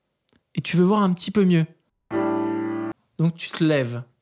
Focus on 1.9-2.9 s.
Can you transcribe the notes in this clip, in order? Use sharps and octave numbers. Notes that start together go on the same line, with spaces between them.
A2 G3 D4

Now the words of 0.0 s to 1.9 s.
et tu veux voir un petit peu mieux.